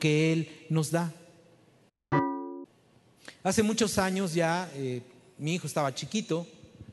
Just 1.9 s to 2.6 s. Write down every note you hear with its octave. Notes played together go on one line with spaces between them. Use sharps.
D3 C#4 F4 A4 C#5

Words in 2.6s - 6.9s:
Hace muchos años ya eh, mi hijo estaba chiquito,